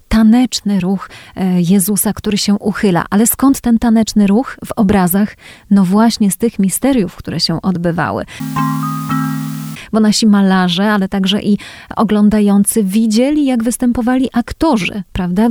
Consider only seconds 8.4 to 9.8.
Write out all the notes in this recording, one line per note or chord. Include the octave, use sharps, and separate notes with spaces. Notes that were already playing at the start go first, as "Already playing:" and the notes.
Already playing: D#3 A3 C4
D#3 A3 C4 C6
D#6
D#3 A3 C4 E6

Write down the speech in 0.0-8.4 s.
taneczny ruch e, Jezusa, który się uchyla. Ale skąd ten taneczny ruch w obrazach? No właśnie z tych misteriów, które się odbywały.